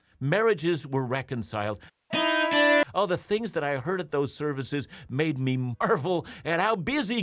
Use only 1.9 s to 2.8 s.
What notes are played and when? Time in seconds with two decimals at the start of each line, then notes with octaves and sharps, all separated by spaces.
2.14 D#4 E4
2.53 D4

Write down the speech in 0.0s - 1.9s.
Marriages were reconciled.